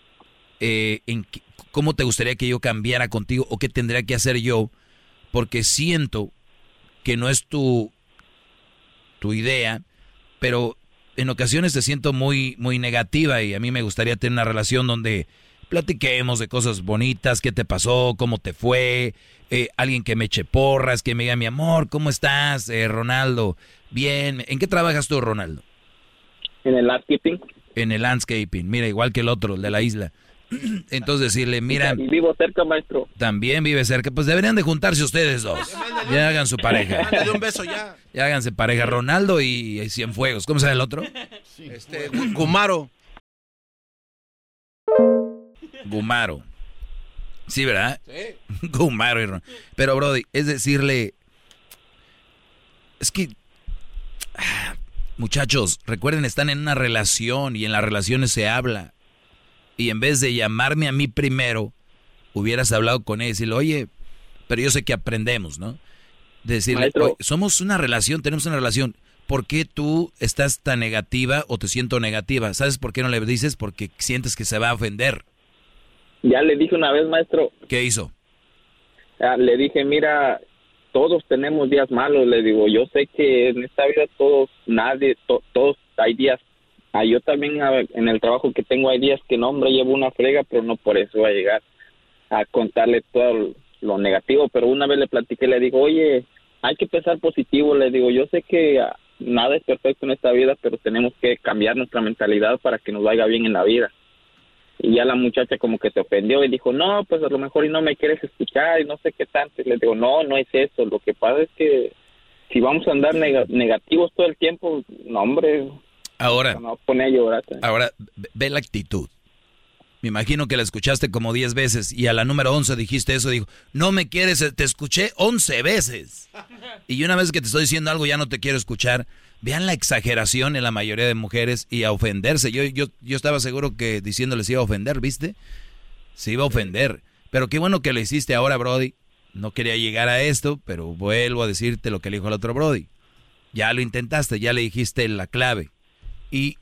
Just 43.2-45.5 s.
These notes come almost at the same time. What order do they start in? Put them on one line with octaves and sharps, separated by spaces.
A4 D#5 C5 A#3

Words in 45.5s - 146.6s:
Gumaro. Sí, ¿verdad? Sí. Gumaro y Ronaldo. Pero, Brody, es decirle... Es que... Ah, muchachos, recuerden, están en una relación y en las relaciones se habla. Y en vez de llamarme a mí primero hubieras hablado con él y decirle, oye, pero yo sé que aprendemos, ¿no? decirle, somos una relación, tenemos una relación. ¿Por qué tú estás tan negativa o te siento negativa? ¿Sabes por qué no le dices? Porque sientes que se va a ofender. Ya le dije una vez, maestro. ¿Qué hizo? Ah, le dije, mira, todos tenemos días malos, le digo, yo sé que en esta vida todos, nadie, todos hay días. Ah, yo también en el trabajo que tengo hay días que no, hombre, llevo una frega, pero no por eso va a llegar a contarle todo lo negativo, pero una vez le platiqué, le digo, oye, hay que pensar positivo, le digo, yo sé que ah, nada es perfecto en esta vida, pero tenemos que cambiar nuestra mentalidad para que nos vaya bien en la vida. Y ya la muchacha como que se ofendió y dijo, no, pues a lo mejor y no me quieres escuchar y no sé qué tanto. Y le digo, no, no es eso, lo que pasa es que si vamos a andar negativos todo el tiempo, no, hombre. Ahora, pone a llorar. ahora ve la actitud. Me imagino que la escuchaste como 10 veces y a la número 11 dijiste eso, dijo, no me quieres, te escuché 11 veces. Y una vez que te estoy diciendo algo ya no te quiero escuchar. Vean la exageración en la mayoría de mujeres y a ofenderse. Yo, yo, yo estaba seguro que diciéndoles iba a ofender, ¿viste? Se iba a ofender. Pero qué bueno que lo hiciste ahora, Brody. No quería llegar a esto, pero vuelvo a decirte lo que le dijo el otro Brody. Ya lo intentaste, ya le dijiste la clave. Y